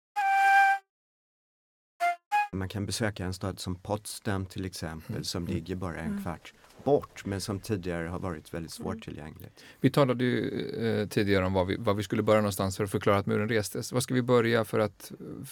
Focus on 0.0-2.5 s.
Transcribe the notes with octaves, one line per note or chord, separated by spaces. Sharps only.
G#5
G5
F5
G#5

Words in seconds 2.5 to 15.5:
Man kan besöka en stad som Potsdam till exempel mm. som ligger bara en mm. kvart bort men som tidigare har varit väldigt mm. svårtillgängligt. Vi talade ju eh, tidigare om var vi, var vi skulle börja någonstans för att förklara att muren restes. Var ska vi börja för att